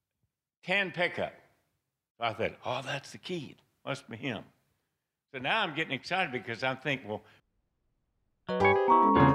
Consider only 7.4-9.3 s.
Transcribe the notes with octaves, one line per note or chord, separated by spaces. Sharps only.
F#3 B4 D#5
G2 G4 C#5 G#5 B5
G#4 C5
B3 E4 A#5 C#6
G#3 C#4 A4
E1 C#3 B3 C4 F4 G#4 C#5